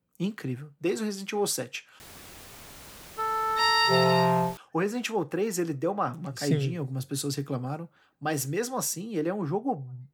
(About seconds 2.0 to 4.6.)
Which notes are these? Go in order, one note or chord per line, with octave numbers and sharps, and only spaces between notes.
A4
A#5
C3 F3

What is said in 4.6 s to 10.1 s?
O Resident Evil 3, ele deu uma, uma caidinha, Sim. algumas pessoas reclamaram, mas mesmo assim, ele é um jogo